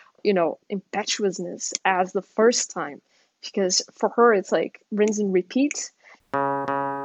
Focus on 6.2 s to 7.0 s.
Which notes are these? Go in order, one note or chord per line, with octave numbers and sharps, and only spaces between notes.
C#3
C#3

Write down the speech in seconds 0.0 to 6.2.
you know, impetuousness as the first time. Because for her, it's like rinse and repeat.